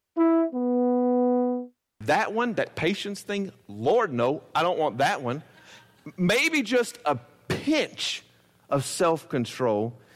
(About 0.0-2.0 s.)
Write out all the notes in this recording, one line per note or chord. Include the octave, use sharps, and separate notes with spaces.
E4
B3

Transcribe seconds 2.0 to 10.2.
That one, that patience thing. Lord, no, I don't want that one. Maybe just a pinch of self control,